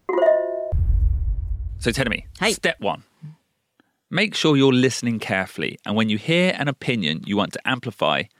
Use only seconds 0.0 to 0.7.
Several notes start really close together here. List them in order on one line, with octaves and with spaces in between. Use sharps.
F#4 F4 C5 E5 D#5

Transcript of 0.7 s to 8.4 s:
So, tell me, step one make sure you're listening carefully, and when you hear an opinion you want to amplify,